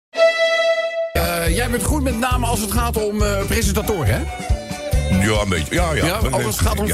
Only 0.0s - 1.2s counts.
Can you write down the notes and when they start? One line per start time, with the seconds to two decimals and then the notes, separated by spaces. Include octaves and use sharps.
0.17 E5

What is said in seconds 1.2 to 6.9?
Eh, jij bent goed met name als het gaat om eh, presentatoren, hè? Ja, een beetje. Ja, ja. Ja, ook als het gaat om Ja.